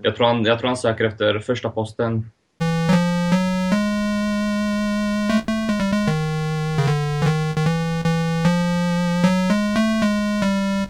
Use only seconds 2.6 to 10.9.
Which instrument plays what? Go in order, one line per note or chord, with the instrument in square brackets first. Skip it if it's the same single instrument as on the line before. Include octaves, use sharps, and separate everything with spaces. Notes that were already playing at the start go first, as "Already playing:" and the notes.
Already playing: [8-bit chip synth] E3
F#3
F3
F#3
G#3
A3
A3
G#3
G3
G#3
D#3
C#3
D3
E3
D#3
D#3
E3
E3
F3
F#3
G#3
A3
G#3
G3